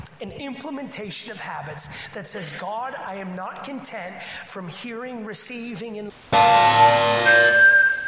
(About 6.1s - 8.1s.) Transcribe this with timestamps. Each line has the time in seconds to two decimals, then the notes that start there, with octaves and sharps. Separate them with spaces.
6.33 D5 F5 A5
7.25 G6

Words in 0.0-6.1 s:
an implementation of habits that says, God, I am not content from hearing, receiving, and